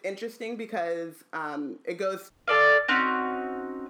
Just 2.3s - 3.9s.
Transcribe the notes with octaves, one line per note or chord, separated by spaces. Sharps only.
A4 D5 F5
C4 C#4 D#4 F#4